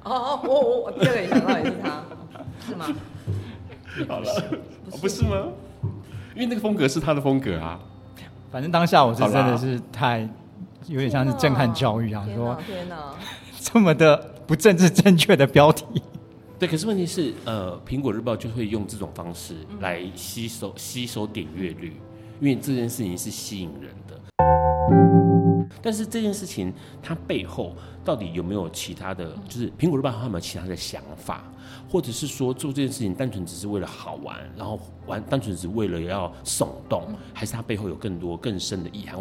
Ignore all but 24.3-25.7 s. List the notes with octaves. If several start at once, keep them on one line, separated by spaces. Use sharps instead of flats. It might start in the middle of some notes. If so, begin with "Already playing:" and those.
D#2 C5 F#5 A5
G#2 E3 F3 C#4 G4 G5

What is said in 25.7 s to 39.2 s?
但是这件事情它背后到底有没有其他的？就是苹果日报它有没有其他的想法，或者是说做这件事情单纯只是为了好玩，然后玩单纯只是为了要耸动，还是它背后有更多更深的意涵？